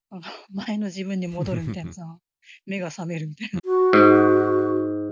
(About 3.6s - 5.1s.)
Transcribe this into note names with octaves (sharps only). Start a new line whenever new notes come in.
F#4
G#2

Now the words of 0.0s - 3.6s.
前の自分に戻るみたいなさ、目が覚めるみたいうん。